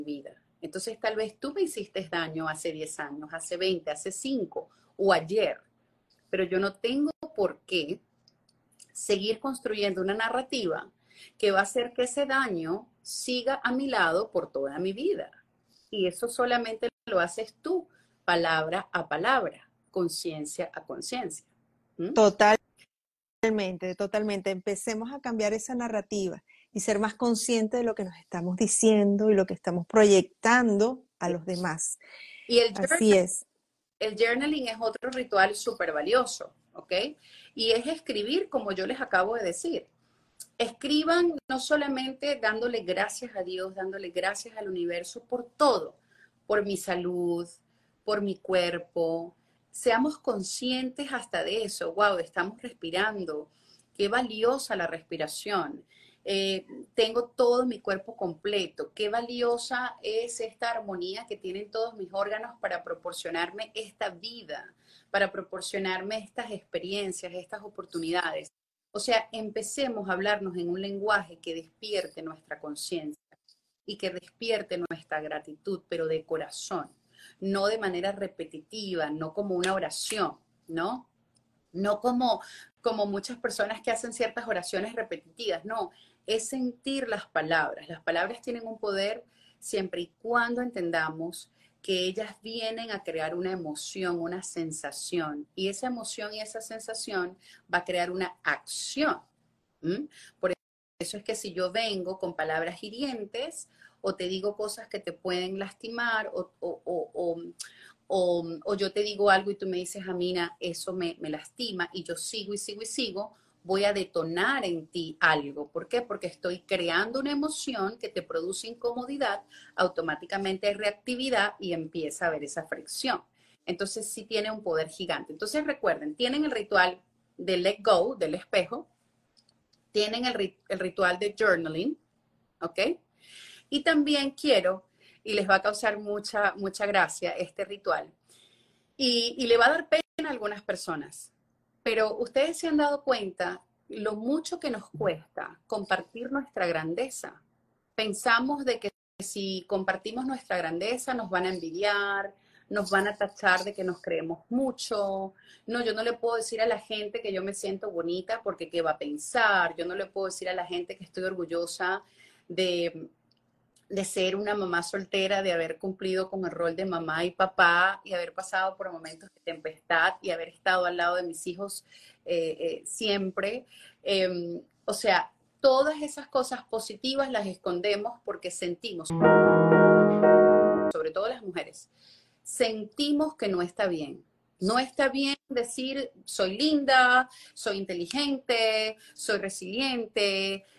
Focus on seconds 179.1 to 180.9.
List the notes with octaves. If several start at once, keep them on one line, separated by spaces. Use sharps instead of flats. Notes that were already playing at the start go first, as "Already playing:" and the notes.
Already playing: E3
G#3 D#4 F#4 A#4
E3
G#3 D#4 F#4 A#4
G#3
D#4 F#4 A#4
G#3
D#4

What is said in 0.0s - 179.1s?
vida. Entonces tal vez tú me hiciste daño hace 10 años, hace 20, hace 5 o ayer, pero yo no tengo por qué seguir construyendo una narrativa que va a hacer que ese daño siga a mi lado por toda mi vida. Y eso solamente lo haces tú, palabra a palabra, conciencia a conciencia. Totalmente, totalmente. Empecemos a cambiar esa narrativa y ser más conscientes de lo que nos estamos diciendo y lo que estamos proyectando a los demás. Y el Así es. El journaling es otro ritual súper valioso, ¿ok? Y es escribir como yo les acabo de decir. Escriban no solamente dándole gracias a Dios, dándole gracias al universo por todo, por mi salud, por mi cuerpo. Seamos conscientes hasta de eso. Wow, estamos respirando. Qué valiosa la respiración. Eh, tengo todo mi cuerpo completo. Qué valiosa es esta armonía que tienen todos mis órganos para proporcionarme esta vida, para proporcionarme estas experiencias, estas oportunidades. O sea, empecemos a hablarnos en un lenguaje que despierte nuestra conciencia y que despierte nuestra gratitud, pero de corazón, no de manera repetitiva, no como una oración, ¿no? No como, como muchas personas que hacen ciertas oraciones repetitivas, no, es sentir las palabras. Las palabras tienen un poder siempre y cuando entendamos que ellas vienen a crear una emoción, una sensación, y esa emoción y esa sensación va a crear una acción. Por eso es que si yo vengo con palabras hirientes o te digo cosas que te pueden lastimar o, o, yo te digo algo y tú me dices, Amina, eso me, me lastima y yo sigo y sigo y sigo, voy a detonar en ti algo. ¿Por qué? Porque estoy creando una emoción que te produce incomodidad, automáticamente hay reactividad y empieza a haber esa fricción. Entonces sí tiene un poder gigante. Entonces recuerden, tienen el ritual de let go, del espejo, tienen el, ritual de journaling, ¿ok? Y también quiero, y les va a causar mucha, mucha gracia este ritual, y le va a dar pena a algunas personas, pero ustedes se han dado cuenta lo mucho que nos cuesta compartir nuestra grandeza. Pensamos de que si compartimos nuestra grandeza nos van a envidiar, nos van a tachar de que nos creemos mucho. No, yo no le puedo decir a la gente que yo me siento bonita porque qué va a pensar. Yo no le puedo decir a la gente que estoy orgullosa de de ser una mamá soltera, de haber cumplido con el rol de mamá y papá y haber pasado por momentos de tempestad y haber estado al lado de mis hijos eh, eh, siempre. Em, o sea, todas esas cosas positivas las escondemos porque sentimos,